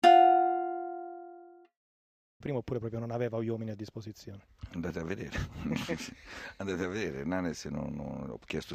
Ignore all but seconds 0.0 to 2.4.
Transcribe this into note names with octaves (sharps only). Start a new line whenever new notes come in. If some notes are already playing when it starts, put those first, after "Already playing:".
F4 F#5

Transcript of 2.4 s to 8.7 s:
prima oppure proprio non aveva uomini a disposizione? Andate a vedere, andate a vedere, Nanes non, non, ho chiesto